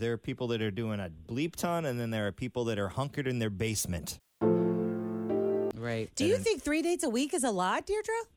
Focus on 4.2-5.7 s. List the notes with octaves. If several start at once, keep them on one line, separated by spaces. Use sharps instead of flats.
A2 F3 A3 F4 A4
D#4 G4